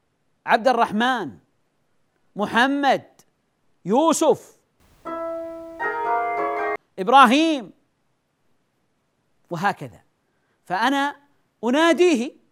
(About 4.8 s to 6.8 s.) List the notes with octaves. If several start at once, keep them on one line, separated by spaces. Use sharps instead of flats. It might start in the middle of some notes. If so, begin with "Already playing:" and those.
E4 E5
G#4 A#4 G5 A#5
A#3 B4
E4 G#4 C#5
D#5 G5 C6